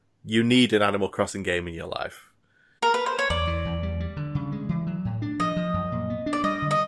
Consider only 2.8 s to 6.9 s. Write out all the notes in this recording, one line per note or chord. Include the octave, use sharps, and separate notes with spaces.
A#4
B4
C5
C#5
E2 D5
E3
E2
G3
G3
D3
C#3
G#3
E3
F#3
A2
D4
F3 D#5
F3
F#2
A#2
B3
D4
D5
G3 D#5
D3
D#5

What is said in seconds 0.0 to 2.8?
you need an Animal Crossing game in your life.